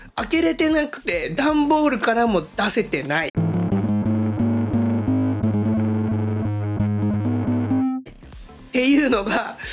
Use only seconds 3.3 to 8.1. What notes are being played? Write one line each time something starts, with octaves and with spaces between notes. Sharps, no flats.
G#2 E3
F3
G#2 G3
A3
G#3
G#2 A3
G#2 A#3
G#2 A#3
G#2 C4
G#2 A3
G#3
A3
G#2
G#2
G#2
G#2 G#3
G#3
G#2
B3
G#2 B3
C4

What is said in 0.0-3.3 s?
開けれてなくて、段ボールからも出せてない。